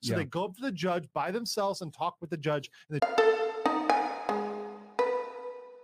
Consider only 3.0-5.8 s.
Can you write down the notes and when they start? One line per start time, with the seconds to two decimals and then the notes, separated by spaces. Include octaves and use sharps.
3.02 F5
3.18 A4
3.66 D#4
3.90 G#5
4.29 G#3
4.99 B4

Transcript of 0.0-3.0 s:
So Yeah. they go up to the judge by themselves and talk with the judge, and the